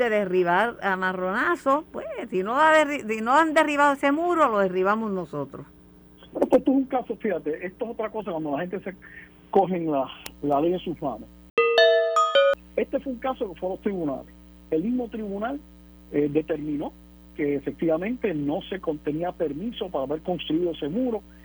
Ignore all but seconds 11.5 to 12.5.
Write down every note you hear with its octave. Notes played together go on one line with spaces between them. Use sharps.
A#4
E5
D#6
C#5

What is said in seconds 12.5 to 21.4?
Este fue un caso que fue a los tribunales. El mismo tribunal eh, determinó que efectivamente no se contenía permiso para haber construido ese muro